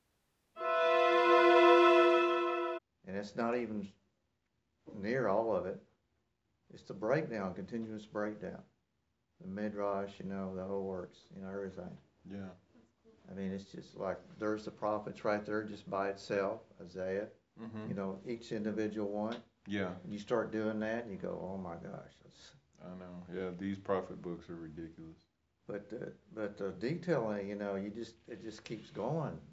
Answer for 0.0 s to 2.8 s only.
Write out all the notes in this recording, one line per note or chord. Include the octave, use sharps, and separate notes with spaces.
F4 B4 E5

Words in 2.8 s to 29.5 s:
And it's not even near all of it. It's the breakdown, continuous breakdown. The midrash, you know, the whole works, you know, everything. Yeah. I mean, it's just like there's the prophets right there, just by itself, Isaiah. Mm-hmm. You know, each individual one. Yeah. You start doing that, and you go, "Oh my gosh!" That's, I know. Yeah. These prophet books are ridiculous. but uh, but the detailing, you know, you just it just keeps going.